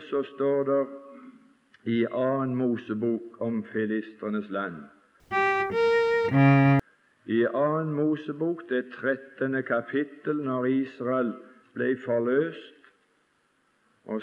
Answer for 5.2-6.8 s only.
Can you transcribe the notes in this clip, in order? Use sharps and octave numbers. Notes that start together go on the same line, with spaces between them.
G4
A#4
C#3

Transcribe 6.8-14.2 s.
I annen Mosebok, det trettende kapittel, når Israel ble forløst og